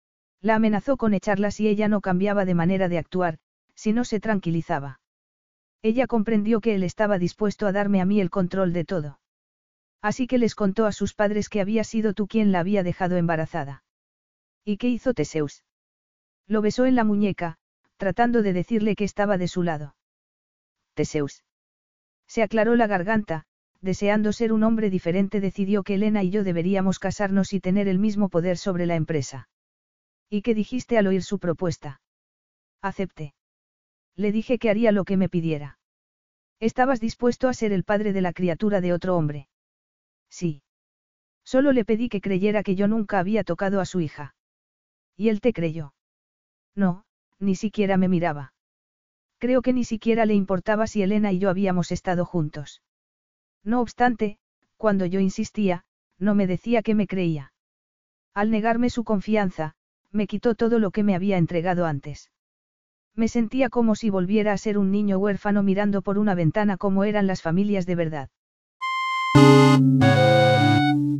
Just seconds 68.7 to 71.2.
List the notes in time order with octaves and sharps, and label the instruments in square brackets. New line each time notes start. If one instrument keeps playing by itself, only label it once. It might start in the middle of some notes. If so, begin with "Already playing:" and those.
[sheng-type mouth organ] C6
[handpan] C#3 [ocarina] C4 [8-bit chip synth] D4 G#4
[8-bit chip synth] A2 [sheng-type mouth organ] C#5 F#5
[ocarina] C5 [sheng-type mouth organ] F#5
[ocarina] D4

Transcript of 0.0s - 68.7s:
La amenazó con echarla si ella no cambiaba de manera de actuar, si no se tranquilizaba. Ella comprendió que él estaba dispuesto a darme a mí el control de todo. Así que les contó a sus padres que había sido tú quien la había dejado embarazada. ¿Y qué hizo Teseus? Lo besó en la muñeca, tratando de decirle que estaba de su lado. Teseus. Se aclaró la garganta, deseando ser un hombre diferente, decidió que Elena y yo deberíamos casarnos y tener el mismo poder sobre la empresa. ¿Y qué dijiste al oír su propuesta? Acepté. Le dije que haría lo que me pidiera. Estabas dispuesto a ser el padre de la criatura de otro hombre. Sí. Solo le pedí que creyera que yo nunca había tocado a su hija. Y él te creyó. No, ni siquiera me miraba. Creo que ni siquiera le importaba si Elena y yo habíamos estado juntos. No obstante, cuando yo insistía, no me decía que me creía. Al negarme su confianza, me quitó todo lo que me había entregado antes. Me sentía como si volviera a ser un niño huérfano mirando por una ventana como eran las familias de verdad.